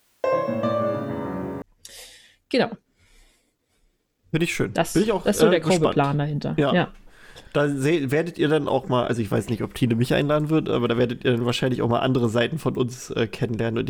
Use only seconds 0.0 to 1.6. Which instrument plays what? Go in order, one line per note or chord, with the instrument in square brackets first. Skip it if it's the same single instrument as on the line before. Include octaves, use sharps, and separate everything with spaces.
[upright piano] C5
E3 C#5
A2
A2 D5
G#3
C#3
E2
F#3
C#3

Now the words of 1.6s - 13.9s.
Genau. Finde ich schön. Das, Bin ich auch, das ist so äh, der grobe gespannt. Plan dahinter. Ja. ja. Da werdet ihr dann auch mal, also ich weiß nicht, ob Tine mich einladen wird, aber da werdet ihr dann wahrscheinlich auch mal andere Seiten von uns äh, kennenlernen und